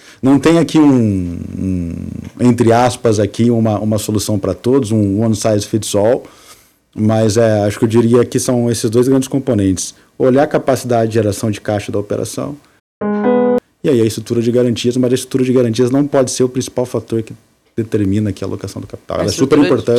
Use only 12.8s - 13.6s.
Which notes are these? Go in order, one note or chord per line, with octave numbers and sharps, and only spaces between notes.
G#3
B3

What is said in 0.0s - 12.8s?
Não tem aqui um, um entre aspas, aqui uma, uma solução para todos, um one size fits all. Mas é, acho que eu diria que são esses dois grandes componentes. Olhar a capacidade de geração de caixa da operação